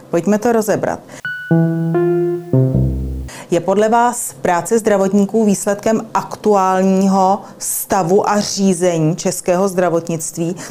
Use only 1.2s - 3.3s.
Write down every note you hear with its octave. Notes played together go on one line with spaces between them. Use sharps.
F#6
E3
F4
C3
C2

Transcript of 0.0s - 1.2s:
Pojďme to rozebrat.